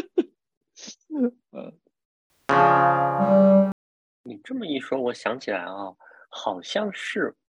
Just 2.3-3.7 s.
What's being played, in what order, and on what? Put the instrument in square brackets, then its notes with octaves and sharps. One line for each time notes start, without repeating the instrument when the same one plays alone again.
[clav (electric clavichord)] C#3 F3 D4
[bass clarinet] G3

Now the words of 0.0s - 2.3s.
嗯，